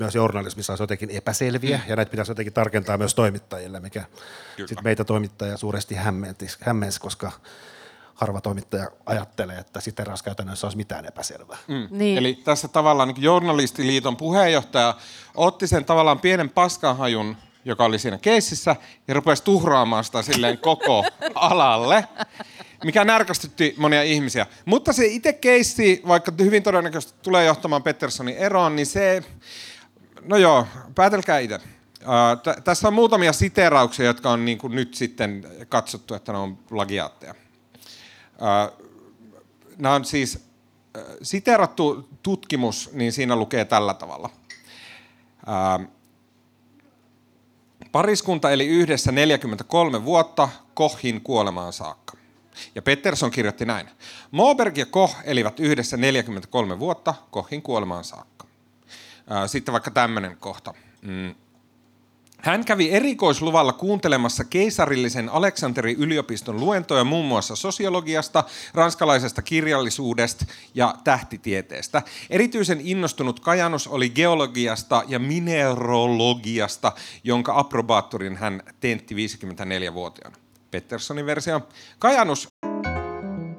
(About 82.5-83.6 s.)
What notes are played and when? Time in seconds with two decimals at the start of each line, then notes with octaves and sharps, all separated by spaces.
82.63 G#3 D4 E4
82.84 E2 C5 F#5 C#7
82.96 F4 G#4
83.23 G3
83.37 E3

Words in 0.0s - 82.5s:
myös journalismissa olisi jotenkin epäselviä, ja näitä pitäisi jotenkin tarkentaa myös toimittajille, mikä sit meitä toimittajia suuresti hämmensi, hämmensi, koska harva toimittaja ajattelee, että siteerauskäytännössä olisi mitään epäselvää. Mm. Niin. Eli tässä tavallaan niin Journalistiliiton puheenjohtaja otti sen tavallaan pienen paskanhajun, joka oli siinä keississä, ja rupesi tuhraamaan sitä silleen koko alalle, mikä närkästytti monia ihmisiä. Mutta se itse keissi, vaikka hyvin todennäköisesti tulee johtamaan Petterssonin eroon, niin se, no joo, päätelkää itse. T- tässä on muutamia siterauksia, jotka on niin kuin nyt sitten katsottu, että ne on plagiaatteja. Nämä on siis äh, siteerattu tutkimus, niin siinä lukee tällä tavalla. Ää, pariskunta eli yhdessä 43 vuotta Kohin kuolemaan saakka. Ja Pettersson kirjoitti näin. Moberg ja Koch elivät yhdessä 43 vuotta Kohin kuolemaan saakka. Sitten vaikka tämmöinen kohta. Mm. Hän kävi erikoisluvalla kuuntelemassa keisarillisen Aleksanterin yliopiston luentoja muun muassa sosiologiasta, ranskalaisesta kirjallisuudesta ja tähtitieteestä. Erityisen innostunut Kajanus oli geologiasta ja mineralogiasta, jonka approbaattorin hän tentti 54-vuotiaana. Petterssonin versio. Kajanus